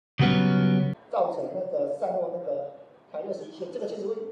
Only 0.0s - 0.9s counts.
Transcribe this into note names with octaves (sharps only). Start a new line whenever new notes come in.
C#3 F#3 G3 B3 C#4